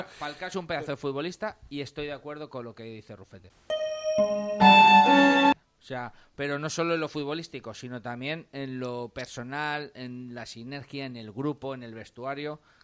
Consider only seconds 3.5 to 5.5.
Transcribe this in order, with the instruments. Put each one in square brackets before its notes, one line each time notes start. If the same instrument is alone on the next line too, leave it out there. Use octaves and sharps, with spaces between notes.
[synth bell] D#5
G#3
[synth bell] G3 F#5 A#5 [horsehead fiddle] A5
[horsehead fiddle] C#4 A5 [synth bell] B4